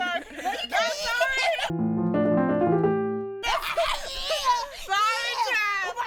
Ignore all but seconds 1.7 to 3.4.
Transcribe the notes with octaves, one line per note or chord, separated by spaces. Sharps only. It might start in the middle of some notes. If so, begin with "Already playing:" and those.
Already playing: E3 F4
A2
F3
A2 D4
D4
F3
C4
A2 D4
F4
E3
G4
A2 G4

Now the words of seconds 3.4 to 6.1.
Sorry, child.